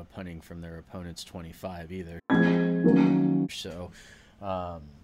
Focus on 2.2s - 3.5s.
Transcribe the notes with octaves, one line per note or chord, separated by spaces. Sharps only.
F3 G#3 C4 G#6
D#3 F#3 A#3 C#4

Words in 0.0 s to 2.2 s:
punting from their opponent's 25 either.